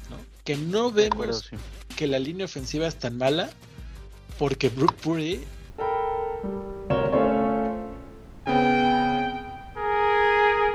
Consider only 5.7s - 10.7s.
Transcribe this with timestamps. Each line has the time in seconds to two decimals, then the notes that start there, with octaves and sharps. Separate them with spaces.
5.78 A4 A#4 G5 B5
6.43 G3
6.90 D2 C3 A#4 C#5 E7 G7
7.12 A3 C#4 F4 A4 C5 C#5
8.47 C#3 B3 C4 G5
9.77 G#4 A#4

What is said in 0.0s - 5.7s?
Que no vemos que la línea ofensiva es tan mala porque Brock Purdy